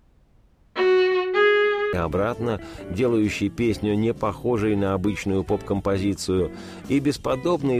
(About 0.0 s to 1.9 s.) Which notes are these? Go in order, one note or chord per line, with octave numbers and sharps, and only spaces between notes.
F#4
G#4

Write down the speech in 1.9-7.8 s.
обратно, делающий песню не похожей на обычную поп-композицию, и бесподобно